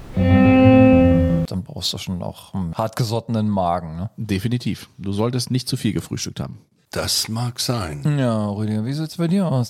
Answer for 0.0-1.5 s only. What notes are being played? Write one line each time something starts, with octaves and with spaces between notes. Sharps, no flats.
F#2 F#3 C4
G2 G3
G#2 G#3
A2 A3
A2 A3
F2 F3
E2 E3
E3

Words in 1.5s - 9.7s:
Dann brauchst du schon auch einen hartgesottenen Magen. Ne? definitiv. Du solltest nicht zu viel gefrühstückt haben. Das mag sein. Ja, Rüdiger, wie sieht's bei dir aus?